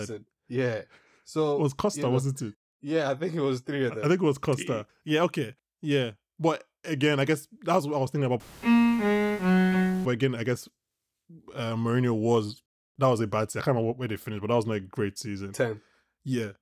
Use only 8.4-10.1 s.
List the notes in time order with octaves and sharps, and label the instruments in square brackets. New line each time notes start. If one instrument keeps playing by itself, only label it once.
[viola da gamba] A#3
G#3
F#3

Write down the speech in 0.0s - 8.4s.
person. Yeah. So It was Costa, you know, wasn't it? Yeah, I think it was three of them. I think it was Costa. Yeah, okay, yeah. But again, I guess that's what I was thinking about.